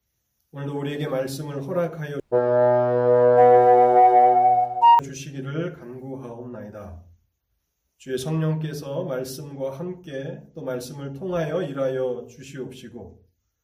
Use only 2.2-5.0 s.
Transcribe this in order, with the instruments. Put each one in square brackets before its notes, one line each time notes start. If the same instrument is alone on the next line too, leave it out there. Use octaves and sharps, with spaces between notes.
[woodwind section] B2
[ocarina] F#5
A#5